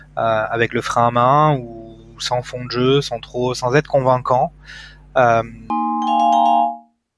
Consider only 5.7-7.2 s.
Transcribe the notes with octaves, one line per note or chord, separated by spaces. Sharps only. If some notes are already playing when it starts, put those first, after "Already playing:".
Already playing: A#3 D#4 G#5 C6
G5
F5 G#5
F5 G#5
G5 A#5
F5 G#5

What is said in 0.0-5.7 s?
avec le frein à main ou sans fond de jeu, sans trop, sans être convaincant. Euh,